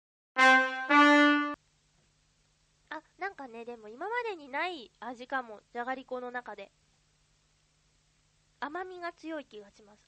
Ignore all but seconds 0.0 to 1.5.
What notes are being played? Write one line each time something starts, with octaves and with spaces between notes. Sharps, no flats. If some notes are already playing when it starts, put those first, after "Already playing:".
C4
D4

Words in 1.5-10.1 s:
あ、なんかね、でも今までにない味かも。じゃがりこの中で。甘みが強い気がします。